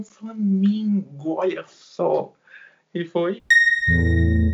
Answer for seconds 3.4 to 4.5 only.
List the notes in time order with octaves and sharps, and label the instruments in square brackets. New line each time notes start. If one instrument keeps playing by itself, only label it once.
[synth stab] A#6
[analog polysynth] E2 A2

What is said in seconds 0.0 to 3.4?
Flamengo, olha só. E foi